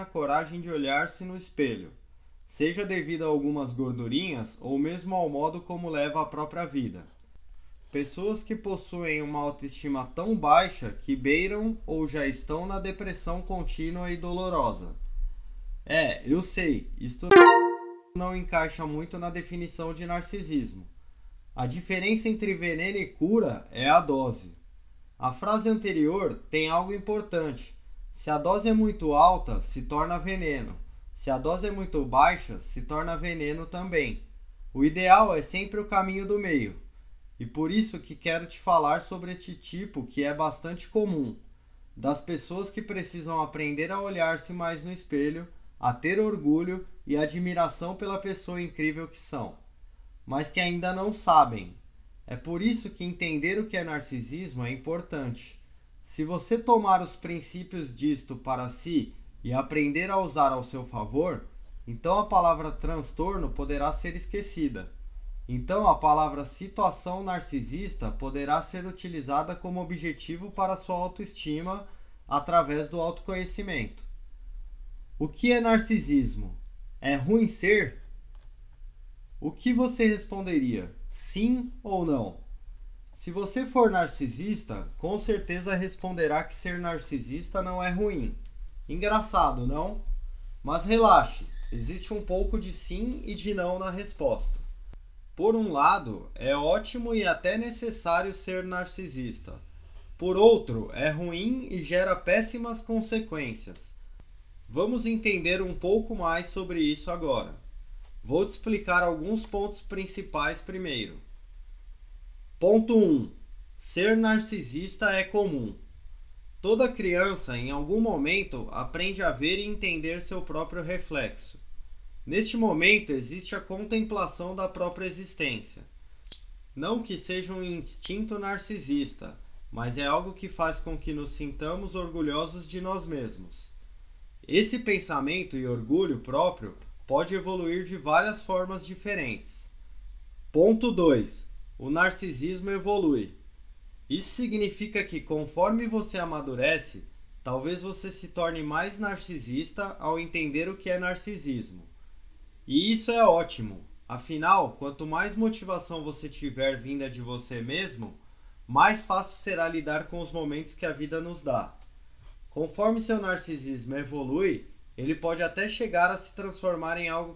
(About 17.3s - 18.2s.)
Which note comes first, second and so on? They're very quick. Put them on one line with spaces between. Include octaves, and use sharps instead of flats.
G4 F4 A#4 A#5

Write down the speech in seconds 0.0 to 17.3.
coragem de olhar-se no espelho, seja devido a algumas gordurinhas ou mesmo ao modo como leva a própria vida. Pessoas que possuem uma autoestima tão baixa que beiram ou já estão na depressão contínua e dolorosa. É, eu sei, isto